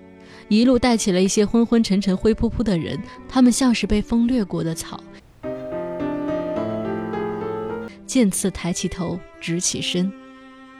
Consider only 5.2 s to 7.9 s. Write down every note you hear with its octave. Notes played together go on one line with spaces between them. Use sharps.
C3 D#4
F3 D#4
C3 D4
F3 D#4
A2 E4
F3 G4
F3 G#4
A2 A4
A2 A#4